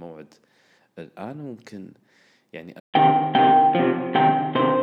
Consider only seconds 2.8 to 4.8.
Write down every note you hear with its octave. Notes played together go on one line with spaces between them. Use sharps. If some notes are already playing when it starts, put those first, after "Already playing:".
C3 D#3 G5
C3 D#3 G5
C3 F3
C3 D#3 G5
C3 D#3 C5